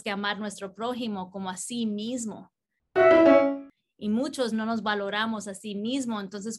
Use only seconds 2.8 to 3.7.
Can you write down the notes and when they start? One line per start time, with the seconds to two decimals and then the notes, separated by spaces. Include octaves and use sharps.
2.96 F#4 E5
3.11 E4
3.26 C#4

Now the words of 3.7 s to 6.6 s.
y muchos no nos valoramos a sí mismo. Entonces,